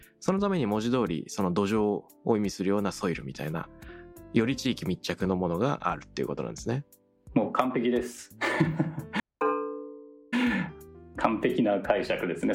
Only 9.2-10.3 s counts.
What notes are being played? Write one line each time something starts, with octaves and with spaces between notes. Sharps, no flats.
D4 A4 B4 A#5 C6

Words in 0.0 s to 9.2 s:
そのために文字通りその土壌を意味するようなソイルみたいな、より地域密着のものがあるっていうことなんですね。もう完璧です。